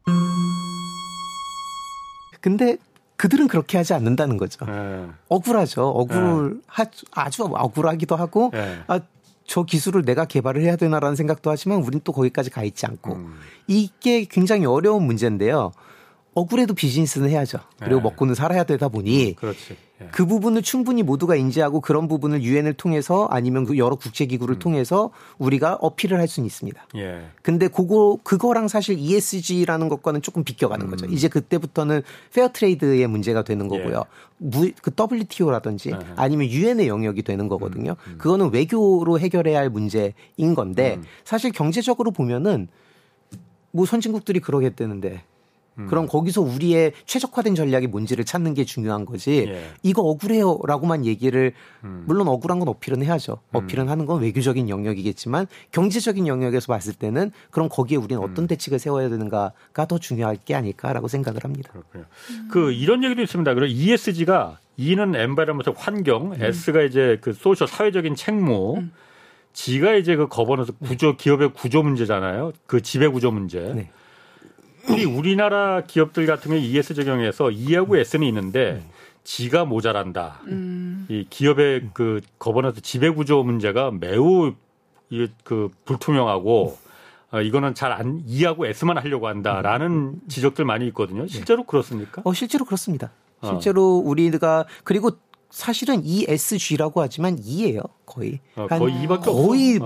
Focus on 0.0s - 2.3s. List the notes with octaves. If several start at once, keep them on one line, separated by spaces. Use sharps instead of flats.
F3 C#6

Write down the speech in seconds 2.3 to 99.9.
근데 그들은 그렇게 하지 않는다는 거죠. 네. 억울하죠. 억울 네. 하, 아주 억울하기도 하고 네. 아, 저 기술을 내가 개발을 해야 되나라는 생각도 하지만 우린 또 거기까지 가 있지 않고 음. 이게 굉장히 어려운 문제인데요. 억울해도 비즈니스는 해야죠. 그리고 네. 먹고는 살아야 되다 보니 그렇지. 예. 그 부분을 충분히 모두가 인지하고 그런 부분을 유엔을 통해서 아니면 그 여러 국제 기구를 음. 통해서 우리가 어필을 할 수는 있습니다. 예. 근데 그거 그거랑 사실 ESG라는 것과는 조금 비껴가는 음. 거죠. 이제 그때부터는 fair trade의 문제가 되는 예. 거고요. 무, 그 WTO라든지 네. 아니면 유엔의 영역이 되는 거거든요. 음. 음. 그거는 외교로 해결해야 할 문제인 건데 음. 사실 경제적으로 보면은 뭐 선진국들이 그러겠다는데 음. 그럼 거기서 우리의 최적화된 전략이 뭔지를 찾는 게 중요한 거지. 예. 이거 억울해요라고만 얘기를 음. 물론 억울한 건 어필은 해야죠. 음. 어필은 하는 건 외교적인 영역이겠지만 경제적인 영역에서 봤을 때는 그럼 거기에 우리는 어떤 음. 대책을 세워야 되는가가 더 중요할 게 아닐까라고 생각을 합니다. 그렇군요. 그 이런 얘기도 있습니다. 그리고 ESG가 E는 environment 환경, 음. S가 이제 그 social 사회적인 책무. 음. G가 이제 그 거버넌스 구조 기업의 구조 문제잖아요. 그 지배 구조 문제. 네. 우리 우리나라 기업들 같은 경우 ES 적용해서 E하고 S는 있는데 G가 모자란다. 음. 이 기업의 그 거버넌스 지배 구조 문제가 매우 이그 불투명하고 어, 이거는 잘 안 E하고 S만 하려고 한다라는 지적들 많이 있거든요. 실제로 그렇습니까? 어 실제로 그렇습니다. 실제로 어. 우리가 그리고 사실은 ESG라고 하지만 E예요. 거의. 어, 거의 E밖에 거의 없어.